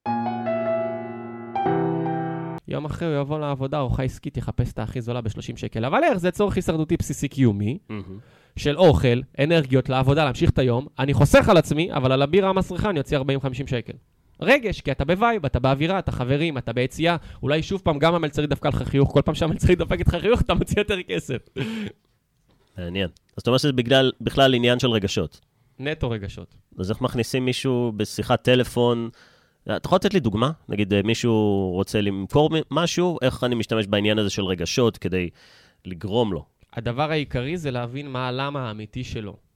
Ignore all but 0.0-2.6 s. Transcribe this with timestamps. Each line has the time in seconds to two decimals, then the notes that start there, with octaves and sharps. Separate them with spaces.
0.06 A#2 G#5
0.26 F#5
0.46 E5
0.66 E5
1.55 G5
1.66 C3 E3 F#5
2.06 G5